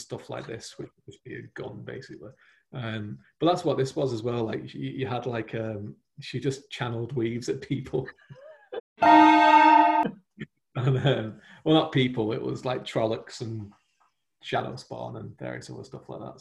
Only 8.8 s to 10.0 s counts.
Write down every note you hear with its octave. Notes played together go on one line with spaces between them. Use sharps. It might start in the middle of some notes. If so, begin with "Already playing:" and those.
D#4 F5 A5 A#5